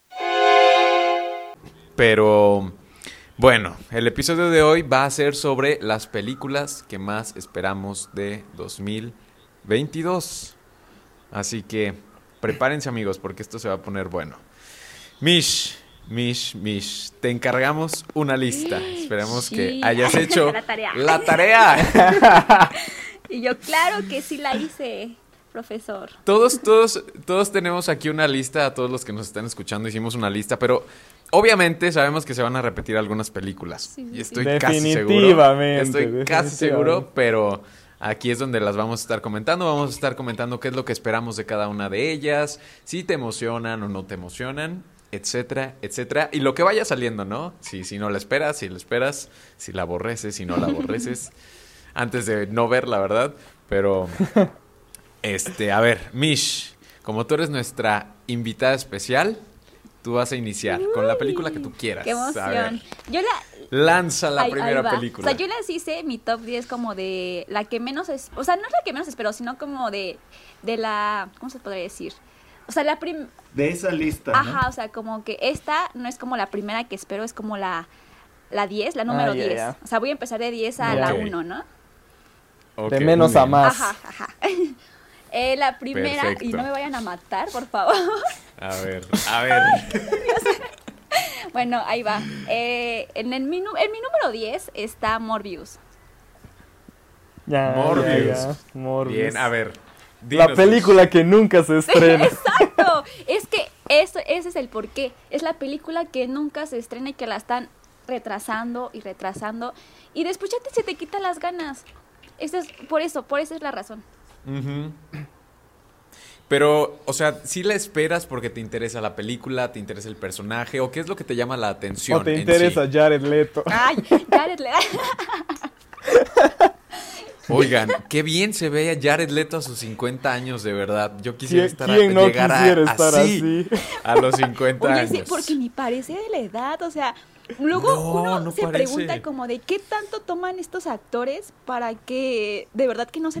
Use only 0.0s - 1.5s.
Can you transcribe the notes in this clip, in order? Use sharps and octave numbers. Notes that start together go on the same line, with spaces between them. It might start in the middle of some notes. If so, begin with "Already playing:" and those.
F4 G#4 C5 F#5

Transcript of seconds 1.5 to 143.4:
pero bueno, el episodio de hoy va a ser sobre las películas que más esperamos de 2022. Así que prepárense amigos porque esto se va a poner bueno. Mish, Mish, Mish, te encargamos una lista. Esperemos que hayas hecho La tarea. la tarea. Y yo, claro que sí la hice, profesor. Todos, todos, todos tenemos aquí una lista, a todos los que nos están escuchando hicimos una lista, pero obviamente sabemos que se van a repetir algunas películas. Sí, sí, y estoy casi seguro. Definitivamente, Estoy casi seguro, pero aquí es donde las vamos a estar comentando. Vamos a estar comentando qué es lo que esperamos de cada una de ellas, si te emocionan o no te emocionan, etcétera, etcétera. Y lo que vaya saliendo, ¿no? Si, si no la esperas, si la esperas, si la aborreces, si no la aborreces. antes de no ver, la verdad. Pero, este, a ver, Mish, como tú eres nuestra invitada especial, tú vas a iniciar con la película que tú quieras. Qué A ver, emoción. Yo la, lanza la Ahí- primera película. O sea, yo les hice mi top 10 como de la que menos es, o sea, no es la que menos espero, sino como de de la ¿cómo se podría decir? O sea, la prim De esa lista, ¿no? Ajá, o sea, como que esta no es como la primera que espero, es como la la 10, la número Ah, ya, 10. ya. O sea, voy a empezar de 10 a la Ok. 1, ¿no? De menos a más. Ajá, ajá. Eh, la primera, y no me vayan a matar, por favor. A ver, a ver. bueno, ahí va. Eh, en, el, en mi número 10 está Morbius. Ya, Morbius. ya, ya. Morbius. Bien, a ver. La dinos, película que nunca se estrena. Exacto. es que eso, ese es el porqué. Es la película que nunca se estrena y que la están retrasando y retrasando. Y después ya te, se te quitan las ganas. Eso es, por eso, por eso es la razón. Pero, o sea, si la esperas porque te interesa la película, te interesa el personaje, o qué es lo que te llama la atención. o te en interesa sí? Jared Leto. Ay, Jared le Oigan, qué bien se ve a Jared Leto a sus 50 años, de verdad. Yo quisiera ¿Quién, estar a- no llegar a- estar así, así? a los 50 Oye, años. sí, porque ni parece de la edad, o sea, luego No, uno no se parece. pregunta como de qué tanto toman estos actores para que de verdad que no se